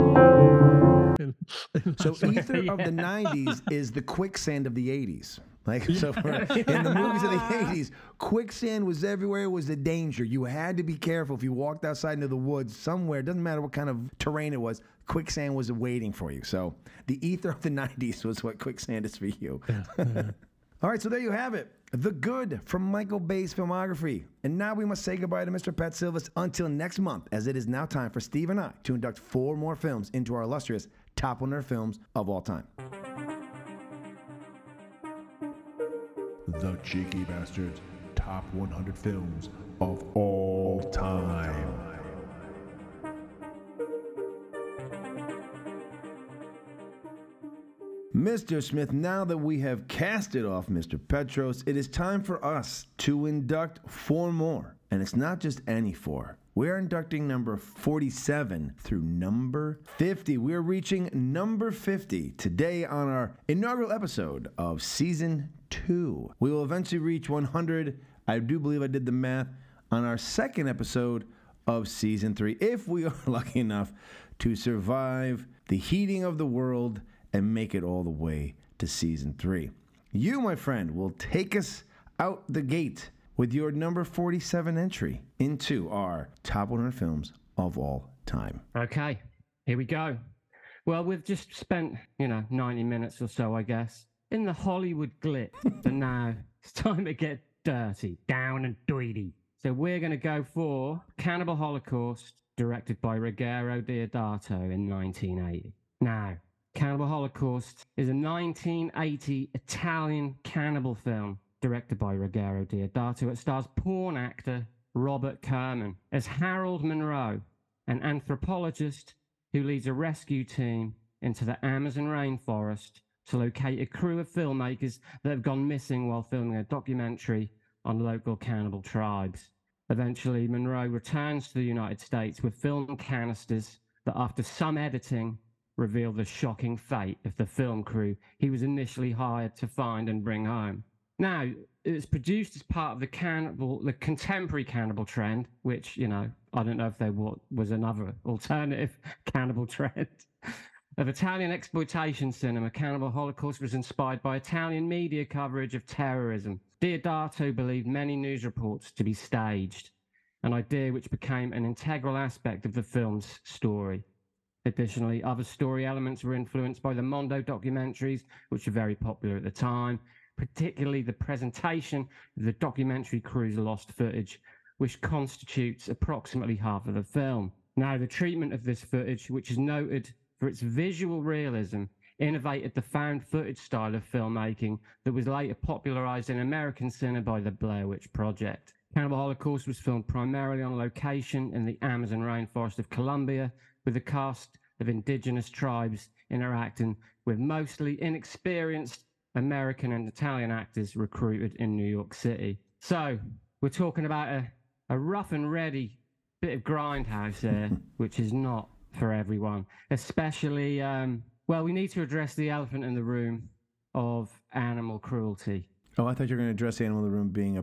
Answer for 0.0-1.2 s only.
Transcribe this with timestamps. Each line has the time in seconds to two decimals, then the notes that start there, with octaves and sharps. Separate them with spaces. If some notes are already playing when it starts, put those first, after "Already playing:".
Already playing: F2 D3 C#4
0.16 F2 C4
0.38 D3
0.60 D3
0.81 F2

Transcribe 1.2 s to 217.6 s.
In, in So Las Vegas. ether of the '90s is the quicksand of the '80s. Like so, for, in the movies of the '80s, quicksand was everywhere. It was a danger. You had to be careful if you walked outside into the woods somewhere. Doesn't matter what kind of terrain it was. Quicksand was waiting for you. So the ether of the '90s was what quicksand is for you. All right, so there you have it. The Good from Michael Bay's filmography. And now we must say goodbye to Mr. Patsilivas until next month, as it is now time for Steve and I to induct four more films into our illustrious top 100 films of all time. The Cheeky Basterds Top 100 Films of All Time. Mr. Smith, now that we have casted off Mr. Petros, it is time for us to induct four more. And it's not just any four. We're inducting number 47 through number 50. We're reaching number 50 today on our inaugural episode of season two. We will eventually reach 100. I do believe I did the math on our second episode of season three, if we are lucky enough to survive the heating of the world and make it all the way to season three. You, my friend, will take us out the gate with your number 47 entry into our top 100 films of all time. Okay, here we go. Well, we've just spent, you know, 90 minutes or so, I guess, in the Hollywood glitz. but now it's time to get dirty, down and dirty. So we're going to go for Cannibal Holocaust, directed by Ruggero Deodato in 1980. Now, Cannibal Holocaust is a 1980 Italian cannibal film directed by Ruggero Deodato. It stars porn actor Robert Kerman as Harold Monroe, an anthropologist who leads a rescue team into the Amazon rainforest to locate a crew of filmmakers that have gone missing while filming a documentary on local cannibal tribes. Eventually, Monroe returns to the United States with film canisters that, after some editing, reveal the shocking fate of the film crew he was initially hired to find and bring home. Now, it's produced as part of the cannibal, the contemporary cannibal trend, which, you know, I don't know if there was another alternative cannibal trend. Of Italian exploitation cinema, Cannibal Holocaust was inspired by Italian media coverage of terrorism. Deodato believed many news reports to be staged, an idea which became an integral aspect of the film's story. Additionally, other story elements were influenced by the Mondo documentaries, which were very popular at the time, particularly the presentation of the documentary crew's lost footage, which constitutes approximately half of the film. Now, the treatment of this footage, which is noted for its visual realism, innovated the found footage style of filmmaking that was later popularized in American cinema by the Blair Witch Project. Cannibal Holocaust was filmed primarily on location in the Amazon rainforest of Colombia, with a cast of indigenous tribes interacting with mostly inexperienced American and Italian actors recruited in New York City. So, we're talking about a, a rough and ready bit of grindhouse here, which is not for everyone, especially, um, well, we need to address the elephant in the room of animal cruelty. Oh, I thought you were going to address the animal in the room being a